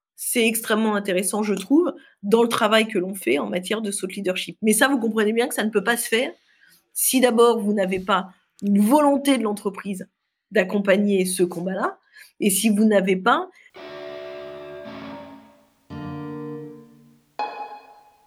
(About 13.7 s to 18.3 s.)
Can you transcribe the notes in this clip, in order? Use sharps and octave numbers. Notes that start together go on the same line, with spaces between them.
F#4 D5 E5
A3 C#4 D5 A#5
D3 A#3
G#5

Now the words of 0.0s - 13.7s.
c'est extrêmement intéressant, je trouve, dans le travail que l'on fait en matière de saut leadership. Mais ça, vous comprenez bien que ça ne peut pas se faire si d'abord vous n'avez pas une volonté de l'entreprise d'accompagner ce combat-là, et si vous n'avez pas